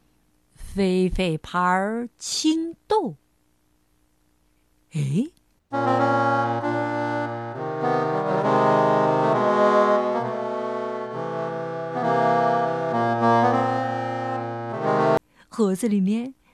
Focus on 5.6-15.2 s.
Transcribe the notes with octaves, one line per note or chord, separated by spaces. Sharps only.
A#2 C#4
C4
C#4
A#2 D4
C3 D#3
B3
G3
F#3
G3
C3 D#3 G#3
A3
B2 G#3
A#3
B2 A3
C3 E3
B3
C3 E3 A#3
A#2 A#3
A#3
B3
C4
A#2
C3 D#3 A3
G#3
A3